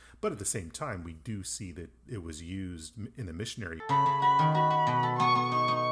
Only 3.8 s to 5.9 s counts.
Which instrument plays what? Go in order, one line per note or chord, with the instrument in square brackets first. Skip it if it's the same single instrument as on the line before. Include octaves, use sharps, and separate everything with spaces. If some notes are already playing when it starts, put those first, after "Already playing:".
Already playing: [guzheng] A4
[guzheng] C#3 [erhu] B5
[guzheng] C#3
[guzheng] F#4 [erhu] B5
[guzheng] D#3
[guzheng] F#4 [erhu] B5
[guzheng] F#4
B2
A4
[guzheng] B3 [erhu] C#6
[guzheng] B3
[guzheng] D#4 [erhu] C#6
[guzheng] D#4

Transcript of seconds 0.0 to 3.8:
But at the same time, we do see that it was used in the missionary